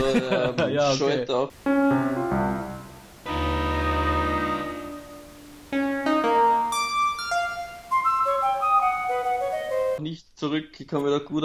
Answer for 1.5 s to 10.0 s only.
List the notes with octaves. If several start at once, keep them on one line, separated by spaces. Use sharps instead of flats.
C#4
C3
F4
C2
D#2 D4 D#4 F4 B4
C#4
D#4
A#3
D6
F6
F5
C6
E6
C#5
G5
D#6
F#5
B4
F#5
C#5
D#5
C5